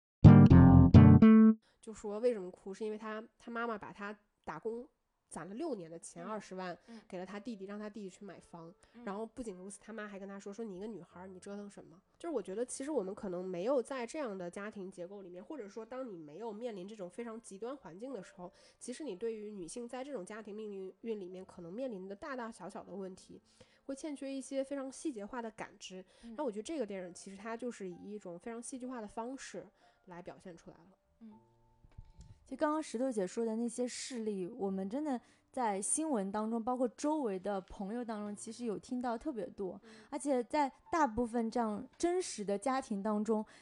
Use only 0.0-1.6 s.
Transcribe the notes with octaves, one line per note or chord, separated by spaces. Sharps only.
G#2 D3 G3 A#3
E1 F2 C3
F#2 B2 D3 A3
A3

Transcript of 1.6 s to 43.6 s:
就说为什么哭，是因为她她妈妈把她打工。攒了六年的钱，二十万，给了他弟弟，让他弟弟去买房。然后不仅如此，他妈还跟他说：“说你一个女孩，你折腾什么？”就是我觉得，其实我们可能没有在这样的家庭结构里面，或者说，当你没有面临这种非常极端环境的时候，其实你对于女性在这种家庭命运运里面可能面临的大大小小的问题，会欠缺一些非常细节化的感知。那我觉得这个电影其实它就是以一种非常戏剧化的方式来表现出来了。嗯。就刚刚石头姐说的那些事例，我们真的在新闻当中，包括周围的朋友当中，其实有听到特别多。而且在大部分这样真实的家庭当中，